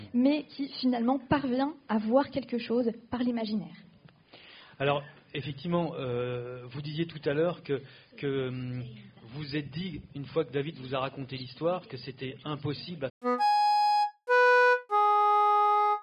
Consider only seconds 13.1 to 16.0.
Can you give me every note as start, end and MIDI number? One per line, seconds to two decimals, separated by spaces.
13.24 13.34 59
13.39 14.03 80
14.29 14.73 71
14.91 15.93 68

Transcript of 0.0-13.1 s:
mais qui finalement parvient à voir quelque chose par l'imaginaire. Alors, effectivement, euh, vous disiez tout à l'heure que, que hum, vous êtes dit, une fois que David vous a raconté l'histoire, que c'était impossible à